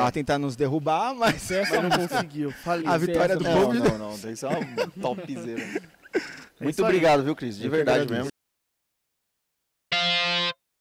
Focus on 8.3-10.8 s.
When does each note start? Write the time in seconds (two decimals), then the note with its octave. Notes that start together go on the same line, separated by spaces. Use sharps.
9.92 C5 F5